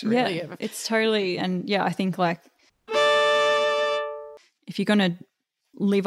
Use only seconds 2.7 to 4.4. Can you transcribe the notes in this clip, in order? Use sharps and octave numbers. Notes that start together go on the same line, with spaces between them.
A4 D5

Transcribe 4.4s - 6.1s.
if you're gonna live